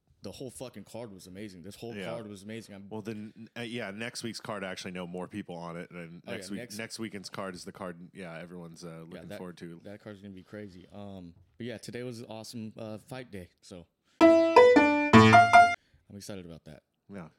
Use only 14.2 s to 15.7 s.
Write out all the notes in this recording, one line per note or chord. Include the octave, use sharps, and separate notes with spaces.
E4
B4
D4
A2
F5
F5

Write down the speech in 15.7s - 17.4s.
I'm excited about that. yeah.